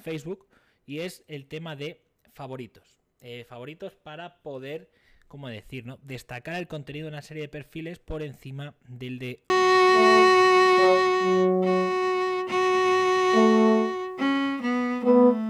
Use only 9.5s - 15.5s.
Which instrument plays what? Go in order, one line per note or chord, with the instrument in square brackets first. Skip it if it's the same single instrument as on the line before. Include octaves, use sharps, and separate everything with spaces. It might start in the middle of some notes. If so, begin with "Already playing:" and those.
Already playing: [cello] F#4
[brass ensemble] A3
F#3
F#3
[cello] F#4
F#4
[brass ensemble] A3
[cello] C#4
B3
[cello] A3 [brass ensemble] B3